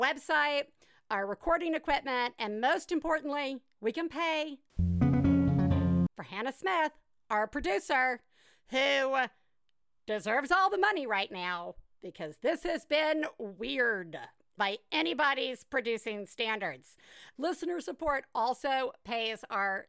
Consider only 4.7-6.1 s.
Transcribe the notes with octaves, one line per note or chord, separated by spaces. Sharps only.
F2
C#3 B3
B3
F2 C#4
C#3
F#3
F2 F3